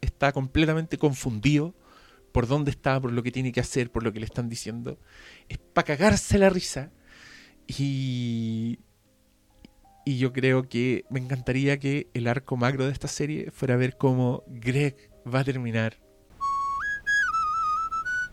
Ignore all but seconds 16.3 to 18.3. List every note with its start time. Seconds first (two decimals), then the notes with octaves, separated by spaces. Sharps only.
16.41 C#6
16.81 G#6
17.07 G#6
17.23 F#6
17.28 D#6
17.32 E6
17.43 D#6
17.53 E6
17.63 D#6
17.77 E6
17.91 E6
18.05 F#6